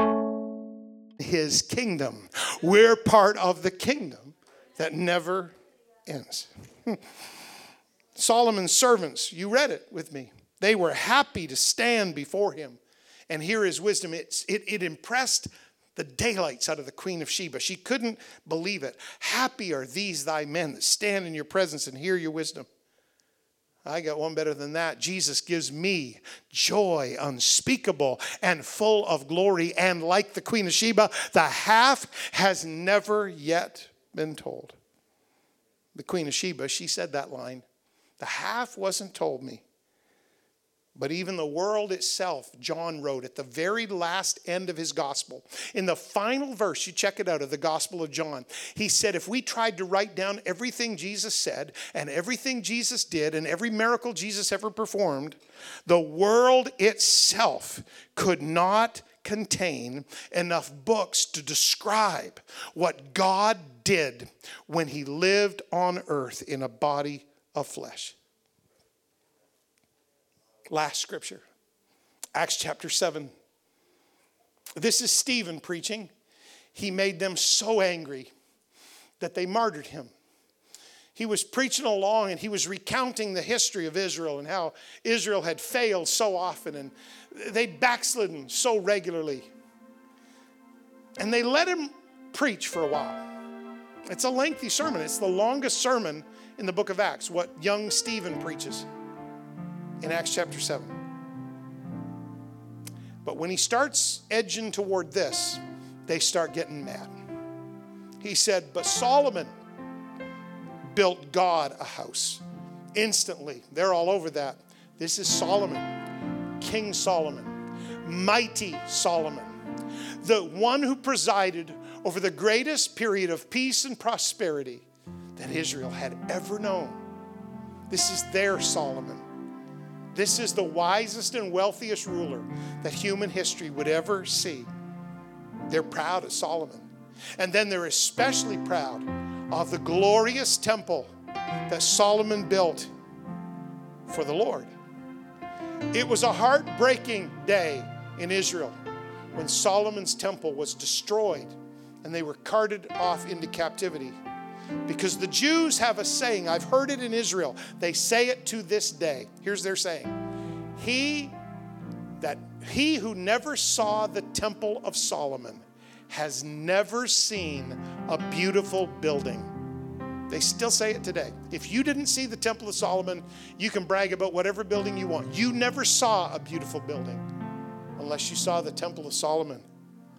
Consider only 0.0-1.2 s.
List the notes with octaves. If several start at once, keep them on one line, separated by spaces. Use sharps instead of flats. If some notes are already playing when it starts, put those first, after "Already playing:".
Already playing: A3 C#4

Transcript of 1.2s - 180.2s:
his kingdom. We're part of the kingdom that never ends. Solomon's servants, you read it with me. They were happy to stand before him and hear his wisdom. It, it, it impressed the daylights out of the queen of Sheba. She couldn't believe it. Happy are these thy men that stand in your presence and hear your wisdom. I got one better than that. Jesus gives me joy unspeakable and full of glory. And like the Queen of Sheba, the half has never yet been told. The Queen of Sheba, she said that line. The half wasn't told me. But even the world itself, John wrote at the very last end of his gospel. In the final verse, you check it out of the Gospel of John, he said, If we tried to write down everything Jesus said and everything Jesus did and every miracle Jesus ever performed, the world itself could not contain enough books to describe what God did when he lived on earth in a body of flesh. Last scripture, Acts chapter 7. This is Stephen preaching. He made them so angry that they martyred him. He was preaching along and he was recounting the history of Israel and how Israel had failed so often and they'd backslidden so regularly. And they let him preach for a while. It's a lengthy sermon, it's the longest sermon in the book of Acts, what young Stephen preaches in Acts chapter 7. But when he starts edging toward this, they start getting mad. He said, But Solomon built God a house. Instantly, they're all over that. This is Solomon, King Solomon, mighty Solomon, the one who presided over the greatest period of peace and prosperity that Israel had ever known. This is their Solomon. This is the wisest and wealthiest ruler that human history would ever see. They're proud of Solomon. And then they're especially proud of the glorious temple that Solomon built for the Lord. It was a heartbreaking day in Israel when Solomon's temple was destroyed and they were carted off into captivity. Because the Jews have a saying, I've heard it in Israel. They say it to this day. Here's their saying He that he who never saw the temple of Solomon has never seen a beautiful building They still say it today. If you didn't see the Temple of Solomon, you can brag about whatever building you want. You never saw a beautiful building unless you saw the Temple of Solomon.